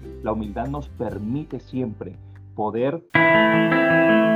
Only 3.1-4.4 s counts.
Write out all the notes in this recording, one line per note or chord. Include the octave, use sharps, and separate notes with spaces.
E3 E4
A3
E3
C4 E4
E3
A3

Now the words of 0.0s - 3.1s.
La humildad nos permite siempre poder